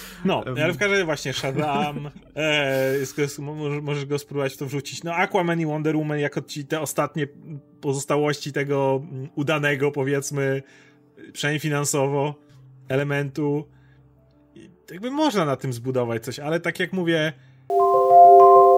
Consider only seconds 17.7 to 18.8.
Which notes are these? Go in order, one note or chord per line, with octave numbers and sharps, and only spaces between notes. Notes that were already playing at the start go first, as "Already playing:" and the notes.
Already playing: G4 F5
C6
C5
F5
G4
C6
C5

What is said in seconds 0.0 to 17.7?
No, ale w każdym razie właśnie Shazam, e, możesz go spróbować w to wrzucić. No Aquaman i Wonder Woman jako ci te ostatnie pozostałości tego udanego, powiedzmy, przynajmniej finansowo, elementu. Jakby można na tym zbudować coś, ale tak jak mówię,